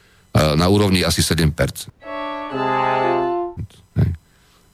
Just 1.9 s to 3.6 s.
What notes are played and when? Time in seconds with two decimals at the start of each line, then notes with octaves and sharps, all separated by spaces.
2.04 D4 C#5 E5
2.53 C3 G#3 G#4 A5 E6 F#6
3.04 F4